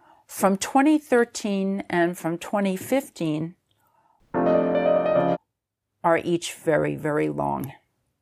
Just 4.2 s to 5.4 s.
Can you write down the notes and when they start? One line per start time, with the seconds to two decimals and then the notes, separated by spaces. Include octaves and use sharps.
4.34 C2 C3 F3 A3 D4
4.46 D#5
4.54 D5
4.75 D5
4.86 D#5
4.96 D5
5.06 D#5
5.16 C#3 F3 D5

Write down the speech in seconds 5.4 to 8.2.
are each very, very long.